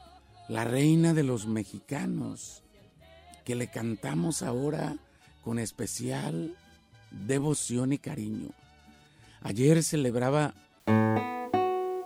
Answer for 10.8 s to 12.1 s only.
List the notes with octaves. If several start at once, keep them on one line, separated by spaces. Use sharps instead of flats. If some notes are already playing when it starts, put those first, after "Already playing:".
A2
B3
F#4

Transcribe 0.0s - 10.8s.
la Reina de los Mexicanos, que le cantamos ahora con especial devoción y cariño. Ayer celebraba